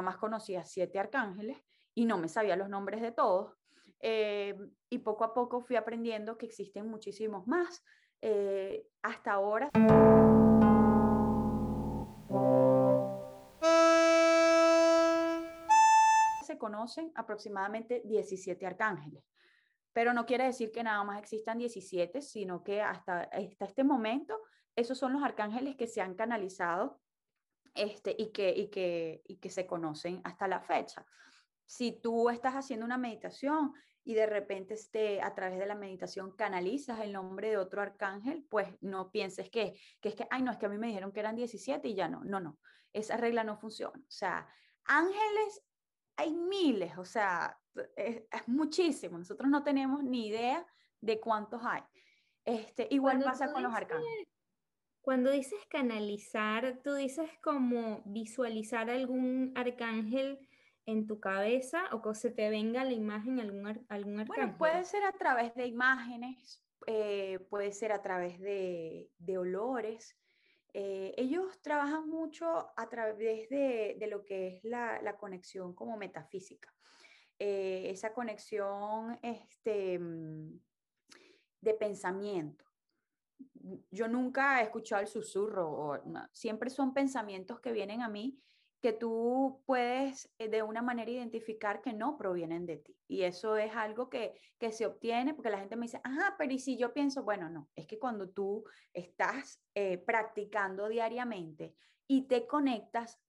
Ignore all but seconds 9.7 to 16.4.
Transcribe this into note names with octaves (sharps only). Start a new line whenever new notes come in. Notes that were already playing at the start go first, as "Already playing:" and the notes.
A3
D#1
G#3
C3 G3
E4
A5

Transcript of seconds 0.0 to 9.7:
más conocía siete arcángeles y no me sabía los nombres de todos. Eh, y poco a poco fui aprendiendo que existen muchísimos más. Eh, hasta ahora